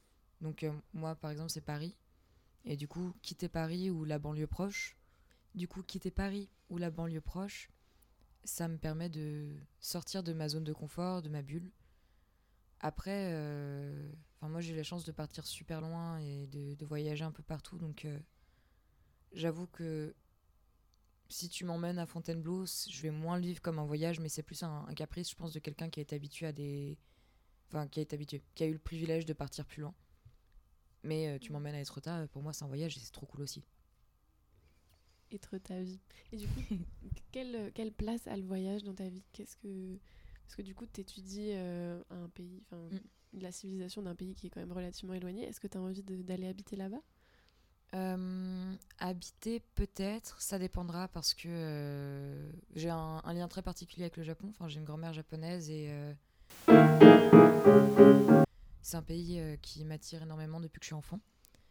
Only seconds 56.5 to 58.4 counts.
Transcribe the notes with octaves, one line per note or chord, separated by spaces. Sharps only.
D#3 A#3 E4
E3 A#3 D#4 G#4
E3 A#3 D#4 G#4
C#3 G#3 C#4 G4
C#3 G#3 C#4 G4
D#3 A#3 C#4 G4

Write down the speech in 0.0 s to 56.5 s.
Donc, euh, moi, par exemple, c'est Paris. Et du coup, quitter Paris ou la banlieue proche, du coup, quitter Paris ou la banlieue proche, ça me permet de sortir de ma zone de confort, de ma bulle. Après, euh, moi j'ai la chance de partir super loin et de, voyager un peu partout, donc euh, j'avoue que si tu m'emmènes à Fontainebleau, je vais moins le vivre comme un voyage, mais c'est plus un caprice, je pense, de quelqu'un qui est habitué à des, enfin qui est habitué, qui a eu le privilège de partir plus loin. Mais euh, tu m'emmènes à Etretat, pour moi c'est un voyage et c'est trop cool aussi. Être ta vie. Et du coup, quelle, quelle place a le voyage dans ta vie? Qu'est-ce que parce que du coup, tu étudies un pays, enfin Mm. la civilisation d'un pays qui est quand même relativement éloigné. Est-ce que tu as envie d'aller habiter là-bas? Euh, habiter peut-être, ça dépendra parce que euh, j'ai un, un lien très particulier avec le Japon. Enfin, j'ai une grand-mère japonaise et euh,